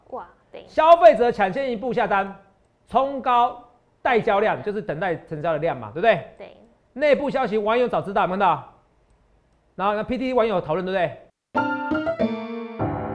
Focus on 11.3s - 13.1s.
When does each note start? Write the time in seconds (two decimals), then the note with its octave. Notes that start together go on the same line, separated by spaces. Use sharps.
11.55 C4 D4 A5 F6
11.91 D#4 F6
12.06 E5
12.20 A3 A#3
12.79 A1 D2 G2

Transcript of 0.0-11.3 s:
哇，对，消费者抢先一步下单。冲高待交量就是等待成交的量嘛，对不对？对。内部消息，网友早知道，看到。然后那 P T 网友讨论，对不对？